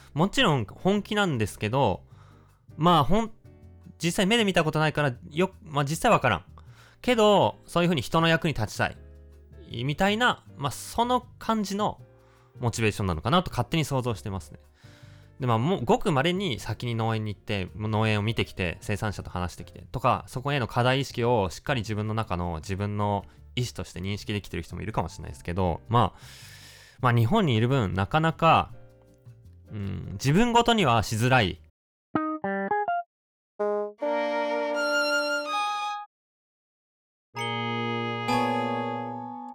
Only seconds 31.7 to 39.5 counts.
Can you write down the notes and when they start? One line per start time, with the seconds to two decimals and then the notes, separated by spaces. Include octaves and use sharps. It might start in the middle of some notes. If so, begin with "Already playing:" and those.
32.15 D#4
32.44 G3
32.71 G#4
32.88 F5
33.59 G#3
34.02 A#3 D4 A#4
34.77 F6
35.48 G#5 D#6
37.37 A#2 G#4 A#5 C#7 G7
38.28 B3 C#5 G#5 A5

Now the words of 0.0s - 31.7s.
もちろん本気なんですけど、まあほん、実際目で見たことないから、よ、まあ、実際わからん。けど、そういう風に人の役に立ちたい。みたいな、まあ、その感じのモチベーションなのかなと勝手に想像してますね。で、まあ、もう、ごく稀に先に農園に行って、農園を見てきて、生産者と話してきて、とか、そこへの課題意識をしっかり自分の中の自分の意思として認識できてる人もいるかもしれないですけど、まあ、まあ、日本にいる分、なかなか、うん、自分ごとにはしづらい